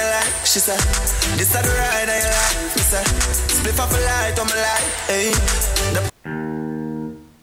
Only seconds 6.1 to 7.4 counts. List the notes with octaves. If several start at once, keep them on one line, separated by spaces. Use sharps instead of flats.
D#2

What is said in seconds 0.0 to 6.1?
like. She said, This is the ride I like. Me say, Split off a light on my light. Hey, up